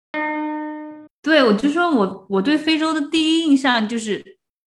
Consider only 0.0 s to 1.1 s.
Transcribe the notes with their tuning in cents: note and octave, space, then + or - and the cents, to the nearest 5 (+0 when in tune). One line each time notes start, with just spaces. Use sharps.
D#4 -40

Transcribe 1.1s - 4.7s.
对，我就说我我对非洲的第一印象就是，